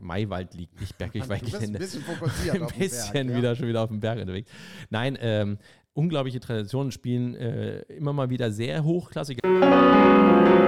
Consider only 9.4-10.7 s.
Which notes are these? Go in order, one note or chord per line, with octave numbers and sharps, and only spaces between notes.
F#3
C#4
B3
G#3
F#3
F3
F#3